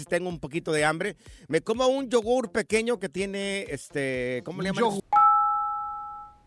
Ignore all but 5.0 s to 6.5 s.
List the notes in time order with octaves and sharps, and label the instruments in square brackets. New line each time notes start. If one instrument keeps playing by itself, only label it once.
[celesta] G#5 E6